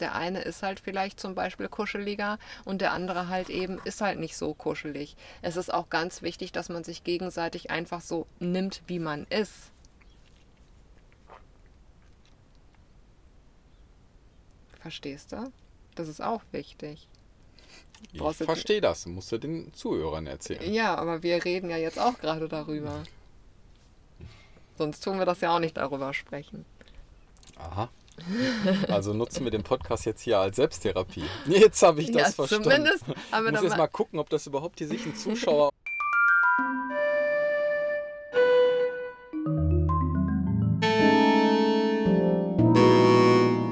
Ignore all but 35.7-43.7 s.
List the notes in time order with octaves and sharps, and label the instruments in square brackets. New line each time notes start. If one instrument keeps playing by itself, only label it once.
[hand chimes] D7
D6
F6
G6
B5
C4
[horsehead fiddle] D5
B4
[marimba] D#4
D#3
E2
F4
C6
C4
F#3
G#3
A2
E3
[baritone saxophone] A3
[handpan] G#3 C#4 D#4
F3 G3
A#2 D#4 E4
[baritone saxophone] B2 [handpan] G#3